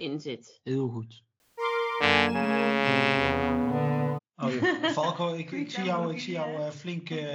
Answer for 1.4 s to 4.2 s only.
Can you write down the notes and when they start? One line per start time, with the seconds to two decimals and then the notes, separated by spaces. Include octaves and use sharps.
1.57 A#4 C6 D6
2.01 F#2 D3 A#3 G#5 E7
2.36 C#3 A3
2.82 A2 C3 E7
3.21 E2 B3
3.63 A#2 D3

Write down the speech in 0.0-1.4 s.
in zit. Heel goed.